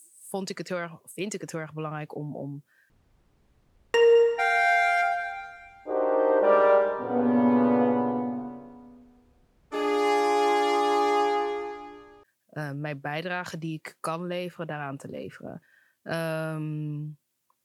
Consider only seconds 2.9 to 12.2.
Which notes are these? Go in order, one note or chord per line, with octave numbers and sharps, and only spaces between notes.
A#4
F5 G5
D4 D#4 F#4 G4 A#4 C5
G3 G#3 G4 A#4 D5
G2 A#2 C#3 B3
D4 F4 G#4